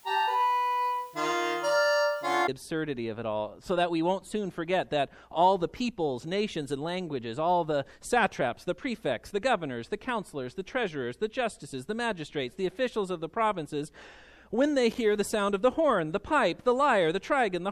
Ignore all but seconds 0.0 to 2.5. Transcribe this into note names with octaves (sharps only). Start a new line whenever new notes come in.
G4 A5 A#5
B4
D#3 F4
D5 A#5 F6
D3 C#4 F4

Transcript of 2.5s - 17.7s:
absurdity of it all, so that we won't soon forget that all the peoples, nations, and languages, all the satraps, the prefects, the governors, the counselors, the treasurers, the justices, the magistrates, the officials of the provinces, when they hear the sound of the horn, the pipe, the lyre, the trigon, the